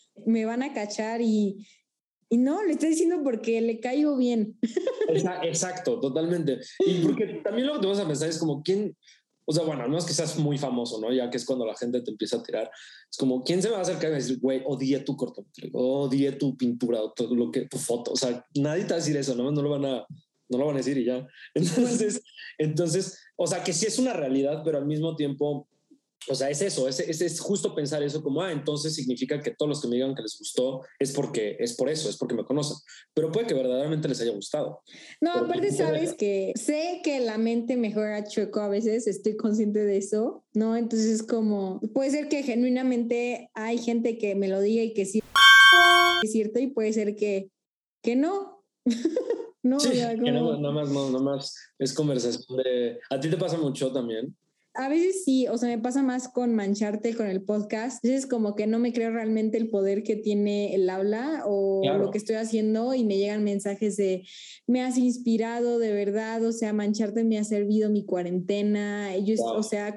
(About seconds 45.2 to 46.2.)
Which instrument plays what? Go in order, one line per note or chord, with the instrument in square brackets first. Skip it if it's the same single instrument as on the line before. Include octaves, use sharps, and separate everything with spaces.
[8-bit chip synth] C#6 [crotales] F6 G6 G7
[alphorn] F4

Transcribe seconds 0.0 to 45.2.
me van a cachar y, y no, le estoy diciendo porque le caigo bien. Exacto, totalmente. Y porque también lo que te vas a pensar es como, ¿quién, o sea, bueno, no es que seas muy famoso, ¿no? Ya que es cuando la gente te empieza a tirar. Es como, ¿quién se va a acercar y decir, güey, odié tu cortometraje, odié tu pintura, o todo lo que, tu foto? O sea, nadie te va a decir eso, ¿no? No lo van a, no lo van a decir y ya. Entonces, entonces, o sea, que sí es una realidad, pero al mismo tiempo o sea, es eso, es, es, justo pensar eso como, ah, entonces significa que todos los que me digan que les gustó es porque es por eso, es porque me conocen, pero puede que verdaderamente les haya gustado. No, aparte sabes que sé que la mente mejora chueco a veces, estoy consciente de eso, ¿no? Entonces como, puede ser que genuinamente hay gente que me lo diga y que sí